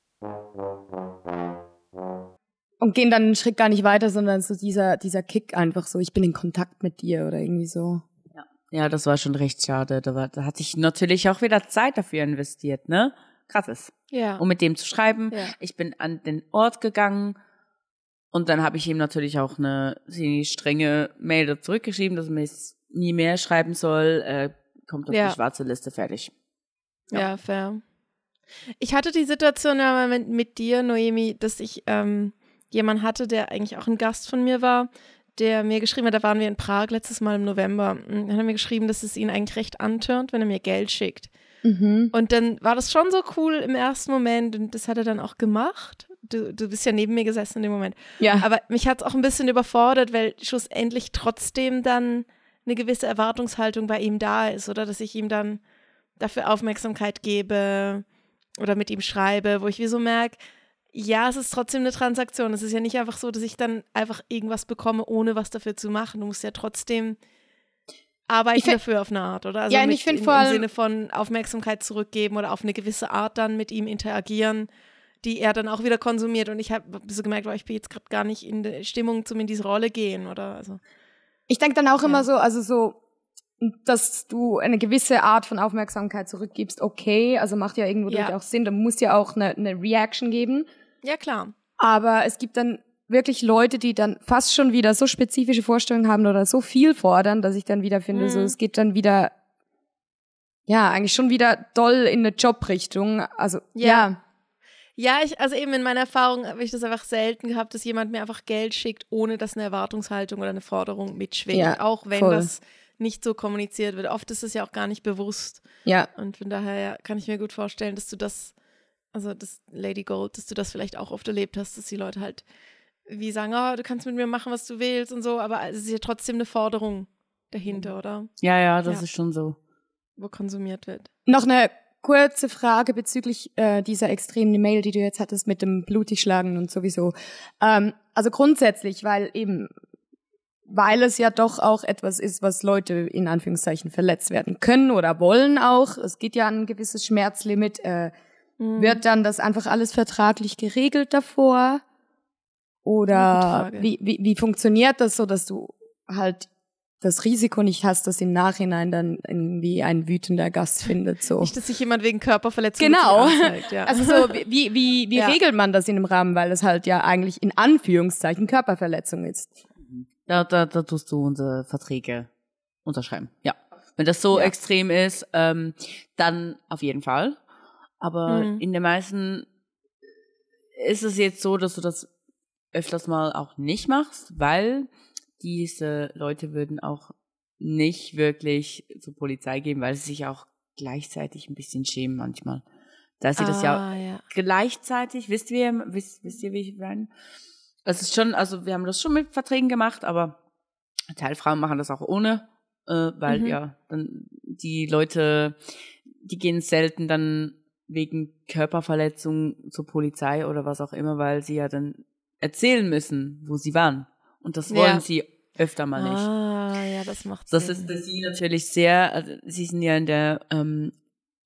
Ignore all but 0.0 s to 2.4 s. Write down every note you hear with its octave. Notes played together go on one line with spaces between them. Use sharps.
G#2
G2
F#2
F2
F#2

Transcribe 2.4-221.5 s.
und gehen dann einen Schritt gar nicht weiter, sondern so dieser, dieser Kick einfach so, ich bin in Kontakt mit dir oder irgendwie so. Ja, das war schon recht schade. Da, war, da hatte ich natürlich auch wieder Zeit dafür investiert, ne? Krasses. Ja. Um mit dem zu schreiben. Ja. Ich bin an den Ort gegangen und dann habe ich ihm natürlich auch eine ziemlich strenge Mail zurückgeschrieben, dass er mir nie mehr schreiben soll. Äh, kommt auf Ja. die schwarze Liste fertig. Ja, fair. Ich hatte die Situation ja mal mit, mit dir, Noemi, dass ich ähm, jemanden hatte, der eigentlich auch ein Gast von mir war, der mir geschrieben hat, da waren wir in Prag letztes Mal im November, und dann hat er mir geschrieben, dass es ihn eigentlich recht antörnt, wenn er mir Geld schickt. Mhm. Und dann war das schon so cool im ersten Moment und das hat er dann auch gemacht. Du, du bist ja neben mir gesessen in dem Moment. Ja. Aber mich hat es auch ein bisschen überfordert, weil schlussendlich trotzdem dann eine gewisse Erwartungshaltung bei ihm da ist, oder dass ich ihm dann dafür Aufmerksamkeit gebe oder mit ihm schreibe, wo ich wie so merke, ja, es ist trotzdem eine Transaktion. Es ist ja nicht einfach so, dass ich dann einfach irgendwas bekomme, ohne was dafür zu machen. Du musst ja trotzdem arbeiten find- dafür auf eine Art, oder? Also Ja, und ich find im, vor im allem- Sinne von Aufmerksamkeit zurückgeben oder auf eine gewisse Art dann mit ihm interagieren, die er dann auch wieder konsumiert. Und ich habe so gemerkt, oh, ich bin jetzt gerade gar nicht in der Stimmung, zum in diese Rolle gehen, oder? Also, Ich denke dann auch Ja. immer so, also so, dass du eine gewisse Art von Aufmerksamkeit zurückgibst, okay, also macht ja irgendwo Ja. durchaus Sinn, da muss ja auch eine, eine Reaction geben. Ja, klar. Aber es gibt dann wirklich Leute, die dann fast schon wieder so spezifische Vorstellungen haben oder so viel fordern, dass ich dann wieder finde, Mhm. so es geht dann wieder, ja, eigentlich schon wieder doll in eine Jobrichtung. Also Ja. ja, Ja, ich, also eben in meiner Erfahrung habe ich das einfach selten gehabt, dass jemand mir einfach Geld schickt, ohne dass eine Erwartungshaltung oder eine Forderung mitschwingt. Ja, auch wenn voll. das nicht so kommuniziert wird. Oft ist es ja auch gar nicht bewusst. ja, Und von daher ja, kann ich mir gut vorstellen, dass du das, also das Lady Gold, dass du das vielleicht auch oft erlebt hast, dass die Leute halt wie sagen, oh, du kannst mit mir machen, was du willst und so, aber es ist ja trotzdem eine Forderung dahinter, oder? Ja, ja, das Ja. ist schon so. Wo konsumiert wird. Noch eine kurze Frage bezüglich äh, dieser extremen Mail, die du jetzt hattest mit dem Blutigschlagen und sowieso. Ähm, also grundsätzlich, weil eben, weil es ja doch auch etwas ist, was Leute in Anführungszeichen verletzt werden können oder wollen auch. Es geht ja an ein gewisses Schmerzlimit. Äh, Mhm. Wird dann das einfach alles vertraglich geregelt davor? Oder wie, wie, wie funktioniert das so, dass du halt das Risiko nicht hast, dass im Nachhinein dann irgendwie ein wütender Gast findet? So. Nicht, dass sich jemand wegen Körperverletzung Genau. anzeigt, ja. Also so, wie, wie, wie Ja. regelt man das in dem Rahmen, weil es halt ja eigentlich in Anführungszeichen Körperverletzung ist. Da, da, da tust du unsere Verträge unterschreiben. Ja. Wenn das so Ja. extrem ist, ähm, dann auf jeden Fall. Aber Mhm. in den meisten ist es jetzt so, dass du das öfters mal auch nicht machst, weil diese Leute würden auch nicht wirklich zur Polizei gehen, weil sie sich auch gleichzeitig ein bisschen schämen manchmal. Da sie das ja Ah, ja. gleichzeitig, wisst ihr, wisst, wisst ihr, wie ich meine? Es ist schon, also wir haben das schon mit Verträgen gemacht, aber Teilfrauen machen das auch ohne, äh, weil Mhm. ja, dann die Leute, die gehen selten dann wegen Körperverletzung zur Polizei oder was auch immer, weil sie ja dann erzählen müssen, wo sie waren. Und das wollen Ja. sie öfter mal nicht. Ah, ja, das macht Das Sinn. ist für sie natürlich sehr, also sie sind ja in der ähm,